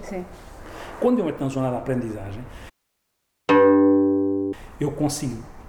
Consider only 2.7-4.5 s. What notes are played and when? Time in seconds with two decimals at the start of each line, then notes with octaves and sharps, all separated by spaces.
3.49 G2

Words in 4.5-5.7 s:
eu consigo